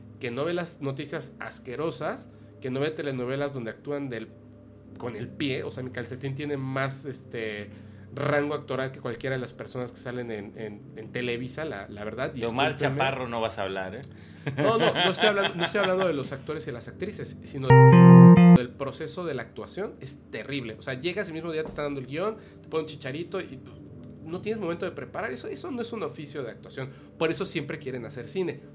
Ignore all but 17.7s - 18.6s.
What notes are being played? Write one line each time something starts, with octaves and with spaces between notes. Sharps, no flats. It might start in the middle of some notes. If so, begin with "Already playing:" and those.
Already playing: C3 A#4
F3
F3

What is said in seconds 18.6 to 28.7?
del proceso de la actuación. Es terrible. O sea, llegas el mismo día, te está dando el guion, te ponen un chicharito y no tienes momento de preparar. Eso, eso no es un oficio de actuación. Por eso siempre quieren hacer cine.